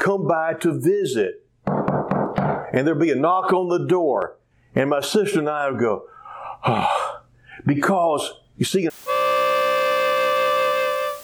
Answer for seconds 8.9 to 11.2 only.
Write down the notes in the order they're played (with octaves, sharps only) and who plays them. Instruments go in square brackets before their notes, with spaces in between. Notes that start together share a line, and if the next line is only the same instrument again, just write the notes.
[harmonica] C5 D5